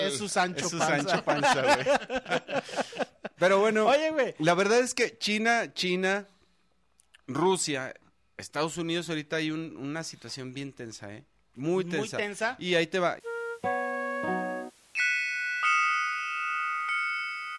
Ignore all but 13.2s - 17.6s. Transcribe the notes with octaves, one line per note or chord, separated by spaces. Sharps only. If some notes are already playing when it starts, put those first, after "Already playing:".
A#4
B3 C#5
F#3 D#4
F#6 B6 C#7 D#7 E7
D#6 F6 C#7 E7
F6 C#7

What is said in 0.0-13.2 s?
es su Sancho Es su Panza. Sancho Panza, güey. Pero bueno, Oye, güey. la verdad es que China, China, Rusia, Estados Unidos ahorita hay un- una situación bien tensa, ¿eh? Muy Muy tensa. Y ahí te va.